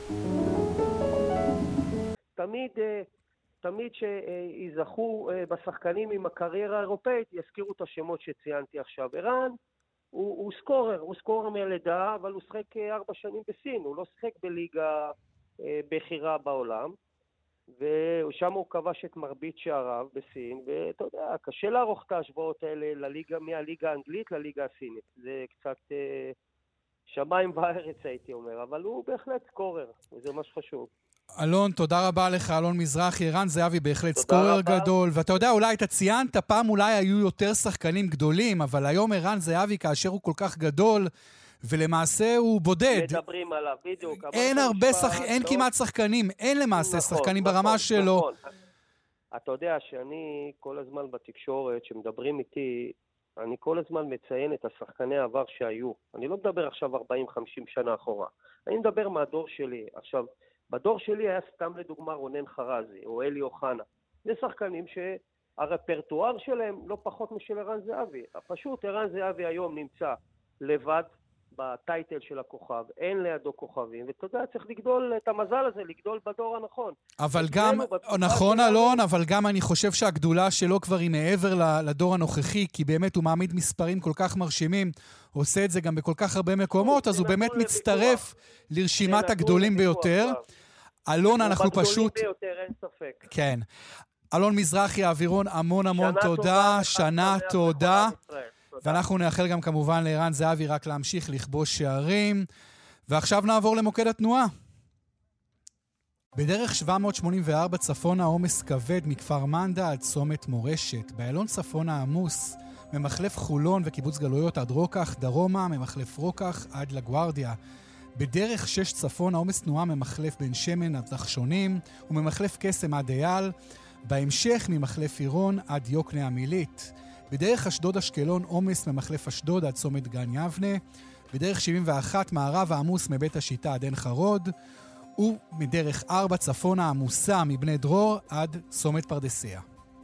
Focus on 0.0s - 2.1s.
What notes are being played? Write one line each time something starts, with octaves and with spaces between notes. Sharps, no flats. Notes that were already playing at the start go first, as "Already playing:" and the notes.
Already playing: G#4
G#2
F#3
D4
A3 E4
F#4
E2 G#4
E2
A4
A3
E2 C#5
G#3 C#5
F#5
E2 E5
F#2
C#3
F#2
A3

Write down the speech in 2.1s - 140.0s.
תמיד... תמיד שיזכו אה, בשחקנים עם הקריירה האירופאית, יזכירו את השמות שציינתי עכשיו. ערן הוא, הוא סקורר, הוא סקורר מלידה, אבל הוא שחק אה, ארבע שנים בסין, הוא לא שחק בליגה אה, בכירה בעולם, ושם הוא כבש את מרבית שעריו בסין, ואתה יודע, קשה לערוך את ההשוואות האלה לליגה, מהליגה האנגלית לליגה הסינית. זה קצת שמיים וארץ הייתי אומר, אבל הוא בהחלט סקורר, וזה מה שחשוב. אלון, תודה רבה לך, אלון מזרחי. ערן זהבי בהחלט סקורר גדול. ואתה יודע, אולי אתה ציינת, פעם אולי היו יותר שחקנים גדולים, אבל היום ערן זהבי, כאשר הוא כל כך גדול, ולמעשה הוא בודד. מדברים עליו, בדיוק. אין הרבה שחקנים, אין לא... כמעט שחקנים, אין למעשה נכון, שחקנים נכון, ברמה נכון, שלו. נכון. אתה יודע שאני כל הזמן בתקשורת, שמדברים איתי, אני כל הזמן מציין את השחקני העבר שהיו. אני לא מדבר עכשיו 40-50 שנה אחורה. אני מדבר מהדור שלי. עכשיו, בדור שלי היה סתם לדוגמה רונן חרזי או אלי אוחנה. זה שחקנים שהרפרטואר שלהם לא פחות משל ערן זהבי. פשוט ערן זהבי היום נמצא לבד בטייטל של הכוכב, אין לידו כוכבים, ואתה יודע, צריך לגדול את המזל הזה, לגדול בדור הנכון. אבל גם, נכון אלון, אבל גם אני חושב שהגדולה שלו כבר היא מעבר לדור הנוכחי, כי באמת הוא מעמיד מספרים כל כך מרשימים, עושה את זה גם בכל כך הרבה מקומות, אז הוא באמת מצטרף לרשימת הגדולים ביותר. אלון, אנחנו פשוט... הוא בגדולים ביותר, אין ספק. כן. אלון מזרחי, אווירון, המון המון תודה, שנה ואנחנו נאחל גם כמובן לערן זהבי רק להמשיך לכבוש שערים. ועכשיו נעבור למוקד התנועה. בדרך 784 צפונה עומס כבד מכפר מנדה עד צומת מורשת. באיילון צפונה עמוס, ממחלף חולון וקיבוץ גלויות עד רוקח, דרומה, ממחלף רוקח עד לגוארדיה. בדרך 6 צפונה עומס תנועה ממחלף בן שמן עד נחשונים, וממחלף קסם עד אייל. בהמשך ממחלף עירון עד יוקנעם עילית. בדרך אשדוד-אשקלון עומס ממחלף אשדוד עד צומת גן יבנה, בדרך 71 מערב העמוס מבית השיטה עד עין חרוד, ומדרך 4 צפונה עמוסה מבני דרור עד צומת פרדסיה.